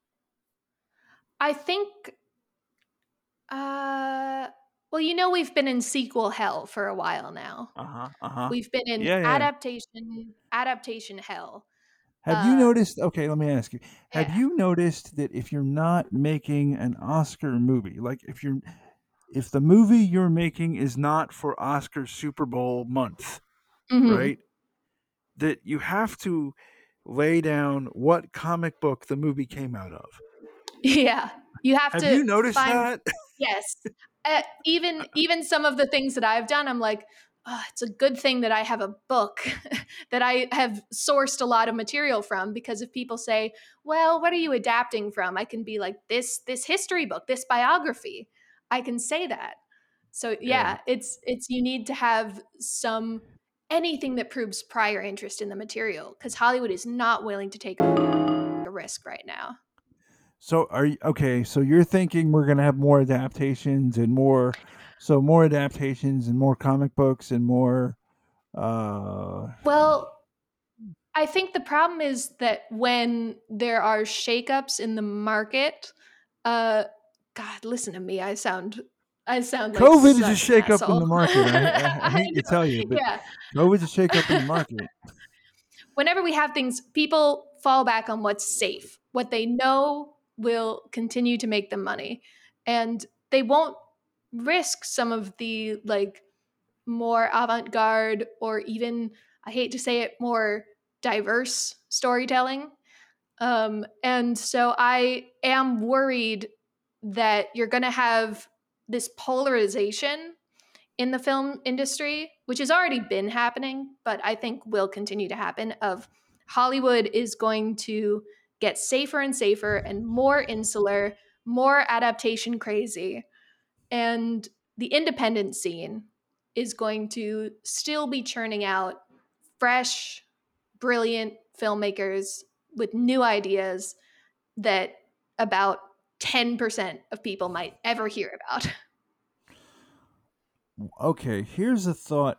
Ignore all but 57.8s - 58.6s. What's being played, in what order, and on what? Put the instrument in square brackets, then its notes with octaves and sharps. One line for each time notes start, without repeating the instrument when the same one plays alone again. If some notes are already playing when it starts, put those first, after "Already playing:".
Already playing: [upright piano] E3 G#3 C#4 F4 A4
[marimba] D#4
D#4
D#4